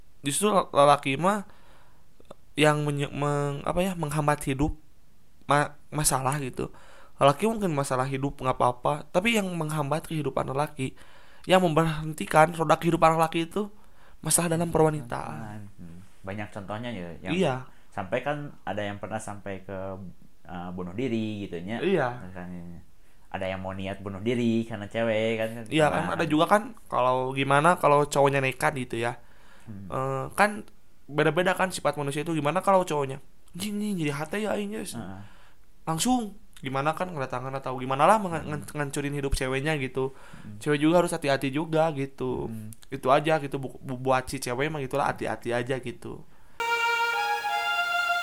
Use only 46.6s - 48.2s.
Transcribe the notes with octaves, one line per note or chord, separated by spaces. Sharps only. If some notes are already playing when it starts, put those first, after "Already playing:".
Already playing: A#4
G#5
F5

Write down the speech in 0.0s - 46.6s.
justru lelaki mah yang menye- meng, apa ya menghambat hidup ma- masalah gitu. Lelaki mungkin masalah hidup nggak apa-apa. Tapi yang menghambat kehidupan lelaki yang memberhentikan roda kehidupan lelaki itu masalah dalam perwanitaan Hmm, Banyak contohnya ya yang iya sampai kan ada yang pernah sampai ke uh, bunuh diri gitu nya. Iya. Misalnya, ada yang mau niat bunuh diri karena cewek kan iya kan ada juga kan kalau gimana kalau cowoknya nekat gitu ya Hmm. Eh, kan beda-beda kan sifat manusia itu gimana kalau cowoknya anjing nih jadi hati ya aing guys." Heeh. langsung gimana kan kedatangan atau gimana lah mengan- ngan- ngancurin hidup ceweknya gitu cewek juga harus hati-hati juga gitu Hmm. itu aja gitu bu- bu- buat si cewek mah gitulah hati-hati aja gitu